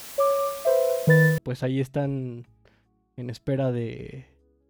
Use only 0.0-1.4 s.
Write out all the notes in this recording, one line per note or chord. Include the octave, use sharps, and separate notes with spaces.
C#5 D6
B4 C5 E5
D#3 B4 A6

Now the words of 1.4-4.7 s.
pues ahí están en espera de,